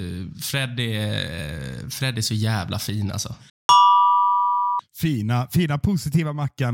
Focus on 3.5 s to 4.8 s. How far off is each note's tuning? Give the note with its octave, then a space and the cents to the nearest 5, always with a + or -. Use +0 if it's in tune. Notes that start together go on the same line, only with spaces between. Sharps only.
B5 -20 D6 +0